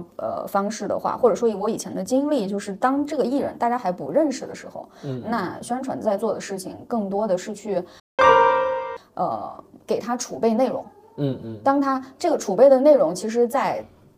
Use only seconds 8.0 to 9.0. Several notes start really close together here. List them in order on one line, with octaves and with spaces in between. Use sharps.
C5 D6 A#5 B5 A#4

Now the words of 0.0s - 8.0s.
呃方式的话，或者说以我以前的经历，就是当这个艺人大家还不认识的时候，嗯那宣传在做的事情更多的是去